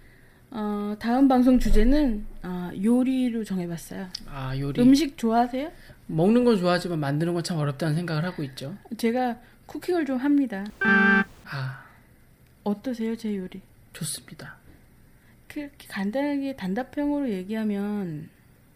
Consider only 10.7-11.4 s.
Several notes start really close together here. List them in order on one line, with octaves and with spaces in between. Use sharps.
G4 A3 G3